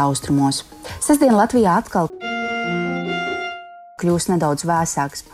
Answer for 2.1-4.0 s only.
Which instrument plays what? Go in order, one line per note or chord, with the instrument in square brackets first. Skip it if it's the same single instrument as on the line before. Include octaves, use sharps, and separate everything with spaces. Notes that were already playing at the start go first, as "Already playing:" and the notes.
Already playing: [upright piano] F#4
[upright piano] A#3 [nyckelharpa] F5
[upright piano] A#3
F3
C4
[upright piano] F#4 [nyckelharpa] F5
[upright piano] F#4